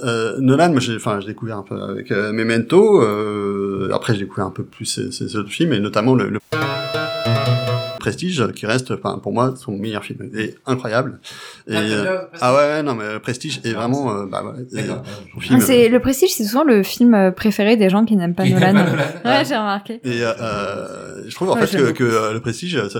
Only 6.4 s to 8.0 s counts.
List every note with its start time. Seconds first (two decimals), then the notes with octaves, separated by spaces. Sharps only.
6.52 D#3
6.62 C#3 E5
6.94 D#3
7.25 A#2
7.35 C#3
7.46 B2
7.67 B2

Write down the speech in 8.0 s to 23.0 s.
Prestige, qui reste, enfin, pour moi, son meilleur film. Et incroyable. Et, Ah, euh, ah ouais, non, mais euh, Prestige est vraiment, euh, bah, ouais, Ah, c'est le Prestige, c'est souvent le film euh, préféré des gens qui n'aiment pas Nolan. pas Nolan. Ouais, j'ai remarqué. Et euh, euh, je trouve en Ouais, fait que, que euh, le prestige,